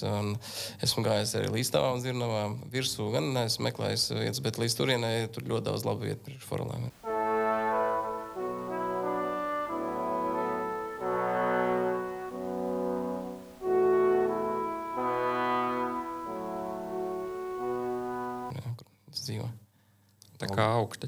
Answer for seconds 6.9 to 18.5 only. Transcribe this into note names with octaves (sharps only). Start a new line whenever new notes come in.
A2 A3 A4
B4
A4
B2 F#3 B3 F#4
E4
D4
A2 F#3 B3 E4
A4
B2 F#3 B3 A4
F#4
F#2 F#3 B3
E2 B2 A3 F#4
E4
B2 B3
E4
A2 F#3 A3
F#4
B2 B3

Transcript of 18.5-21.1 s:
ir, jā, kur es dzīvoju. Tā kā augsta.